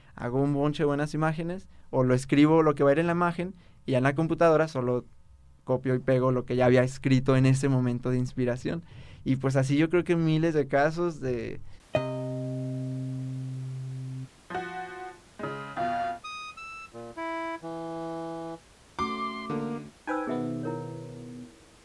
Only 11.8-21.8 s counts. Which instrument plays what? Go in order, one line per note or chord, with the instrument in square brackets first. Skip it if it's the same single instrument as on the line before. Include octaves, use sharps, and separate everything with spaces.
[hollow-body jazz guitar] C3 D#5
[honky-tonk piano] F3 F#4
C#3 G#3
[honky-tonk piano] F2 B2 [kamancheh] F5
[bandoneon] D#6
E6
A#2
E4
E3
[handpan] A3 C#4 F#4 [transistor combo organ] C6 [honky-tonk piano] D6
[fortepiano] D3 [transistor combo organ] A#3
[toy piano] D#4 C5 E6 [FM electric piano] B4 G5 G#5
[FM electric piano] B2 D#3 B3 [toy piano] G#4 E5
[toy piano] E4 A#4 C#5